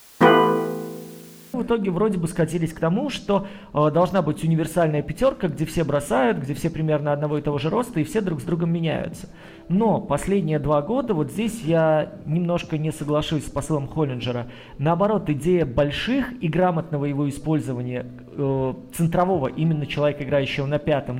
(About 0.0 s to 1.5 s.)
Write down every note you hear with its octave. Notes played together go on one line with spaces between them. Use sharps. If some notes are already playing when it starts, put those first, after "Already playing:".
E3 A3 B3 F4 G4 B4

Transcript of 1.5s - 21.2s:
в итоге вроде бы скатились к тому, что э, должна быть универсальная пятерка, где все бросают, где все примерно одного и того же роста, и все друг с другом меняются. Но последние два года, вот здесь я немножко не соглашусь с посылом Холлинджера. Наоборот, идея больших и грамотного его использования э, центрового, именно человека, играющего на пятом